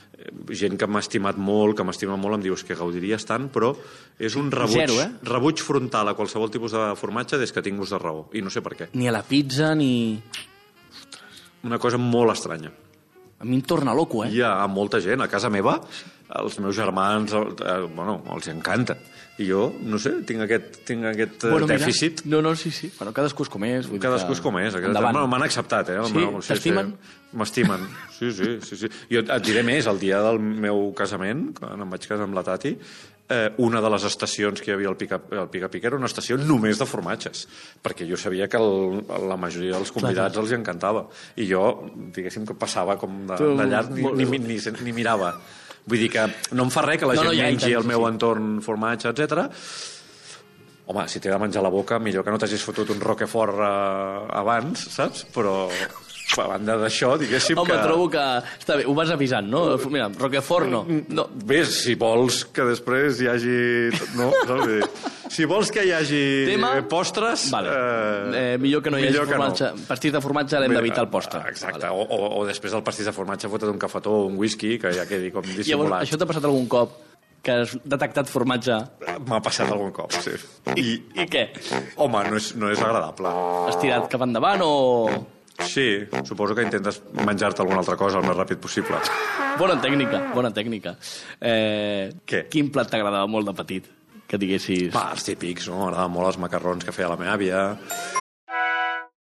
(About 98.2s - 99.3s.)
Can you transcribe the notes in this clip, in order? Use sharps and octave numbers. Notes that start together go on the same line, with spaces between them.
E4 B4 F#5